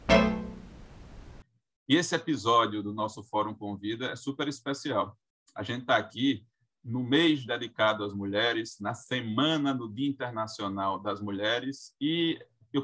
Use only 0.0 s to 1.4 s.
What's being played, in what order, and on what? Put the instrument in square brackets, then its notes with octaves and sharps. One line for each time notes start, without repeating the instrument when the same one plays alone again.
[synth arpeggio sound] B1 B2 A3 C5 E5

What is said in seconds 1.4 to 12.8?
E esse episódio do nosso Fórum Convida é super especial. A gente está aqui no mês dedicado às mulheres, na semana do Dia Internacional das Mulheres, e eu